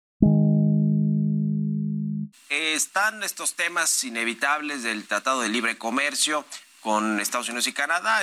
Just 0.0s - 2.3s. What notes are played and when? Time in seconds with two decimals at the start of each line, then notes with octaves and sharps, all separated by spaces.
0.22 D#3 G#3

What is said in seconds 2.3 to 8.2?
eh, están estos temas inevitables del Tratado de Libre Comercio, con Estados Unidos y Canadá.